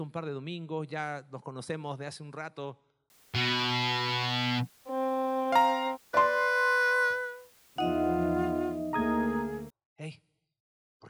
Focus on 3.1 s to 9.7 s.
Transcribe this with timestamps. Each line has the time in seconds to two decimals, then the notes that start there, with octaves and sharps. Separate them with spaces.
3.35 B2
4.88 C4
5.52 F5 A#5
6.14 B4 D5 C6
7.78 E2 F3 D#4 F4 D#5 E5 F#5
8.93 D2 A3 A#3 G#4 A#5 D#6 G#6